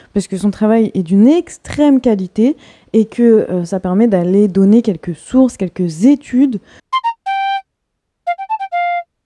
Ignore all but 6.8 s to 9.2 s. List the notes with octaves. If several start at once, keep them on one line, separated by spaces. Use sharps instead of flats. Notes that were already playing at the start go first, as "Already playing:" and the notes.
C6
A#5
G5
F5
G5
A5
G5
F5